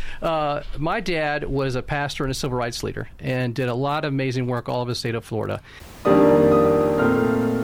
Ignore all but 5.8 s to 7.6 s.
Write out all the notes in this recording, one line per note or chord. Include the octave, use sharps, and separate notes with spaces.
F2 D#3 G3 A#3 D4 D#6
D#6
A#2 A3 C4 F6